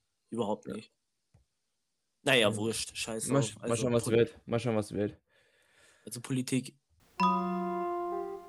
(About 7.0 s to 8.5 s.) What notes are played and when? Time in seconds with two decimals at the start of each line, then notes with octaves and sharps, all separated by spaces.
7.20 F#3 F4 B5 D#6
8.12 G4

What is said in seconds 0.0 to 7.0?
Überhaupt nicht. Naja, Ja. wurscht, scheiß Mal, sch- mal Also, schauen, was wird. Mal schauen, was wird. also Politik,